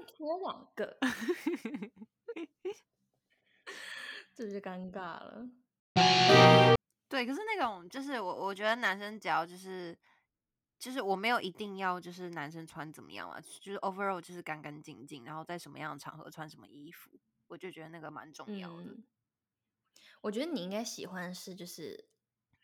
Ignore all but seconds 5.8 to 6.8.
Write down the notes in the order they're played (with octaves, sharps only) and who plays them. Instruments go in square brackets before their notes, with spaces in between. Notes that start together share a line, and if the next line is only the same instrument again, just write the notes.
[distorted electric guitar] F3 G#5 [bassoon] F#4
[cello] B2 A#4 [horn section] C#4 G4 [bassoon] D#4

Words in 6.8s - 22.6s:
对，可是那种就是我，我觉得男生只要就是 就是我没有一定要就是男生穿怎么样啊，就是 overall 就是干干净净，然后在什么样的场合穿什么衣服，我就觉得那个蛮重要的。嗯，我觉得你应该喜欢是就是。